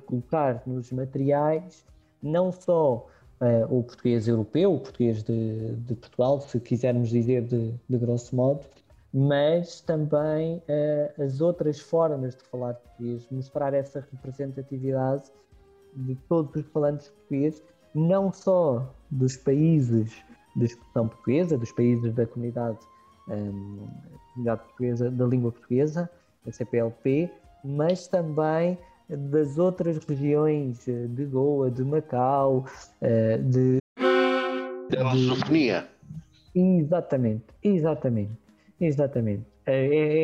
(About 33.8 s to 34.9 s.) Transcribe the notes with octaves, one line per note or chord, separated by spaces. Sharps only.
C4 F#4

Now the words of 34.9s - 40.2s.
Da lusofonia. Exatamente, exatamente, exatamente. É, é,